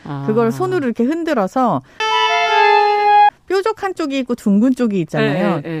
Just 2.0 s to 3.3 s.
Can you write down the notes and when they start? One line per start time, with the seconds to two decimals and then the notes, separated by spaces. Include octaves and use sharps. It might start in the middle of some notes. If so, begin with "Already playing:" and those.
Already playing: A4
2.11 B5
2.29 F5
2.48 G#4 A5
3.04 G#5